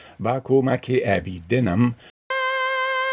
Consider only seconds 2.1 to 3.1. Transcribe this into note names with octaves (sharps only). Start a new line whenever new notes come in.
C5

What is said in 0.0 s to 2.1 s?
با کمک ابی دنم